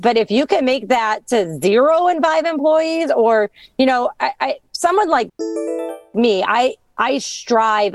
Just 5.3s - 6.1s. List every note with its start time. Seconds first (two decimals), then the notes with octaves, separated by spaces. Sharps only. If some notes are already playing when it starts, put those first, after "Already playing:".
5.39 E4 A4
5.56 A4 D5
5.67 B4 E5
5.79 E5 A5
5.89 D5 G5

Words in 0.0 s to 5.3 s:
but if you can make that to zero in five employees or, you know, I, I, someone like